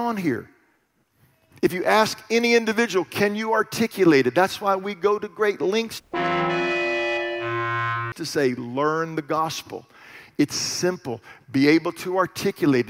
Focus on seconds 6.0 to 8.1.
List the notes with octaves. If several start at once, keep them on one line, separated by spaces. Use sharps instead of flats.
E3 F#3 C4 F4 B5
D5 E5 G#5
A#2